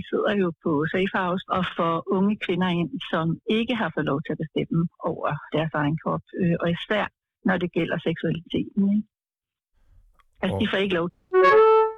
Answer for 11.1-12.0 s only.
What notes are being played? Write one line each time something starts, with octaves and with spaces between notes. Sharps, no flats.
F#4
C#5
A4